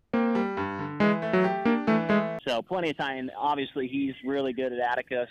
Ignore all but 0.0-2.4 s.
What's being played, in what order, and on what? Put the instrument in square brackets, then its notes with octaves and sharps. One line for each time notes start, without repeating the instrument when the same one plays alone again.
[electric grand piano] A#3 [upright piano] C4
[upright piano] G3
G2
D3
[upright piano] E3 [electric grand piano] G#3
[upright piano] A3
[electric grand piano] F#3
[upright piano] G4
[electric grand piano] A#3 [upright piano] D4
[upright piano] E3 [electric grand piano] A3
[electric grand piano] G#3 [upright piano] A3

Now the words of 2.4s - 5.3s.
So plenty of time. Obviously, he's really good at Attica.